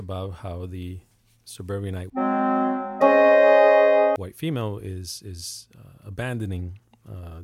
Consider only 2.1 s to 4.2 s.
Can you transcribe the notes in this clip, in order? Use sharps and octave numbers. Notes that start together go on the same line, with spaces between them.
F#3 G#3 C4
C#4 G#4 C5 D#5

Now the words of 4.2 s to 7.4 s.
white female is is uh, abandoning uh,